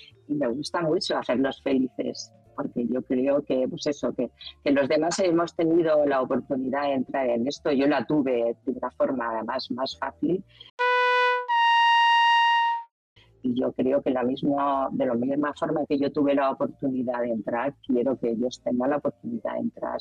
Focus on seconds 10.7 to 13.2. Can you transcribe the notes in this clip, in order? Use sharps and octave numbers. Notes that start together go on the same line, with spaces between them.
B4
A#5